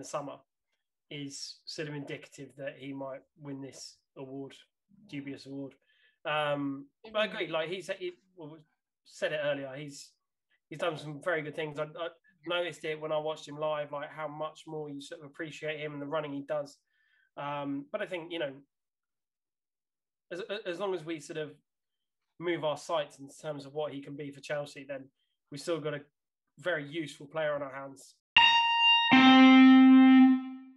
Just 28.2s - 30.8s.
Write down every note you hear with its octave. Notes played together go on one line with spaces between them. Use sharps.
A#5
C4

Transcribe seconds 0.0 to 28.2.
the summer, is sort of indicative that he might win this award, dubious award. Um, but I agree. Like he's he, well, we said it earlier. He's he's done some very good things. I, I noticed it when I watched him live, like how much more you sort of appreciate him and the running he does. Um, but I think you know, as as long as we sort of move our sights in terms of what he can be for Chelsea, then we've still got a very useful player on our hands.